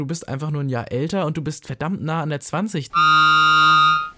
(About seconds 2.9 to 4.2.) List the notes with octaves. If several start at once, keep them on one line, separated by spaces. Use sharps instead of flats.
D#6 F6